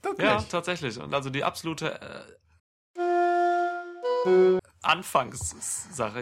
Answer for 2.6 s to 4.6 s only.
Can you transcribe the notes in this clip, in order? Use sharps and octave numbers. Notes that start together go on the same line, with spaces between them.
F4
B4
F#3